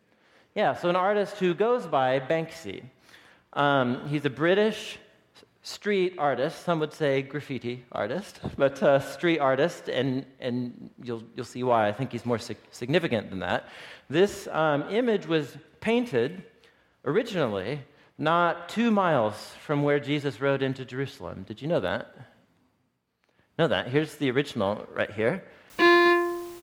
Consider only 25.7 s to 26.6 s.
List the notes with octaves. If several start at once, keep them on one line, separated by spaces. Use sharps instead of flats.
F4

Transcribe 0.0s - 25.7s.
Yeah, so an artist who goes by Banksy. Um, he's a British street artist. Some would say graffiti artist, but uh, street artist, and, and you'll, you'll see why I think he's more significant than that. This um, image was painted originally not two miles from where Jesus rode into Jerusalem. Did you know that? Know that. Here's the original right here.